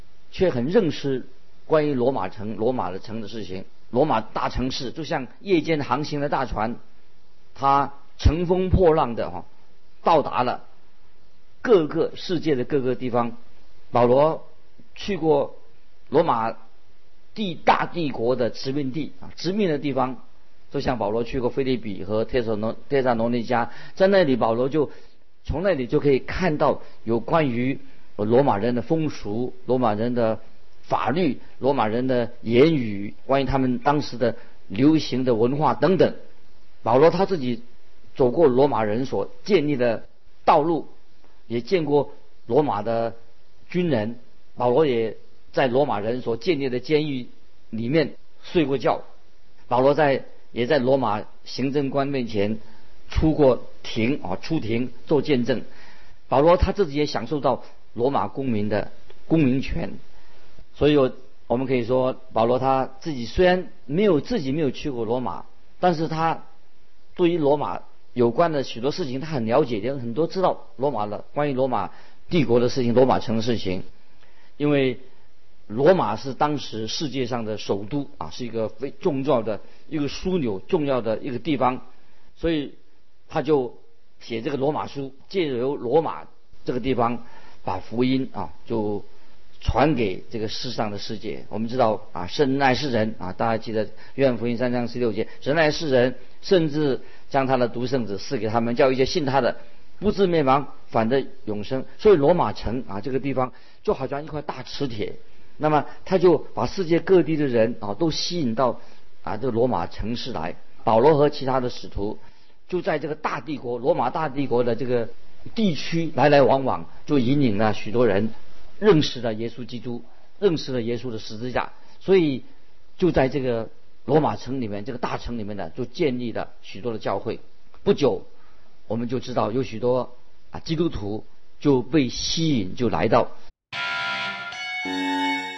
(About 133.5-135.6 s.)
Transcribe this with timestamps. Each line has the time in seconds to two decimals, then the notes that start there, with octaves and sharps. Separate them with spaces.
133.73 G3 E4 F5
134.53 F#5 G#6
134.85 F#2 A5 A#6